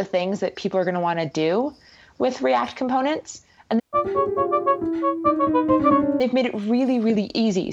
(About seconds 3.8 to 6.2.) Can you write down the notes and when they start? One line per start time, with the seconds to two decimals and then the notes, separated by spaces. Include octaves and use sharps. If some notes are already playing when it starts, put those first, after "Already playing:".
3.94 F4 D5
4.05 G4
4.15 G#4 C#5
4.27 G4
4.37 F4 C#5
4.52 D5
4.67 C#5
4.81 E4
5.03 C#5
5.25 D#4 D5
5.40 C#5
5.47 D#4
5.54 B4
5.69 D#4 C5
5.80 C#4
5.85 D5
5.91 D4 C#5
6.01 C#4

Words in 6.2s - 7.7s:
they've made it really really easy.